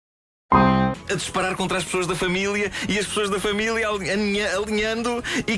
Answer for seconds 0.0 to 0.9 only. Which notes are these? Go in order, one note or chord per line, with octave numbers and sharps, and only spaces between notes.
C2 C4 C6 D#6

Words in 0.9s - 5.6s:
a disparar contra as pessoas da família família e as pessoas da família alinhando e